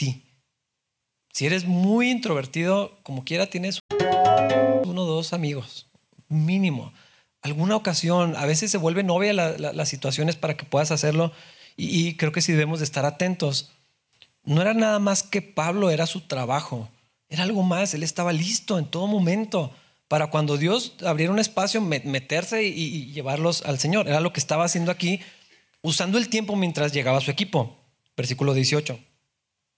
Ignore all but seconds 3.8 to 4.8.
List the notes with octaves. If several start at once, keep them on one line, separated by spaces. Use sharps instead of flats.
G#4
F#3 F#4
F#4
A2 E4
C#4
A3 C4